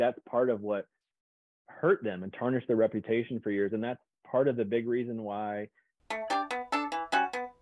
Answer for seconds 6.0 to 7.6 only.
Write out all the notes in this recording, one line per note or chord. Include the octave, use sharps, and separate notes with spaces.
A3
D4 G4 D5
B3
D4 A4
E3
G3 C#4 F#4
B3